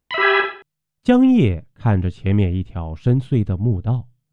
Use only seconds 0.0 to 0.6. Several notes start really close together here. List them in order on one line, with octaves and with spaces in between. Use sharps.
B5 E5 G4 G#5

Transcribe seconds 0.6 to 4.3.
江夜看着前面一条深邃的墓道，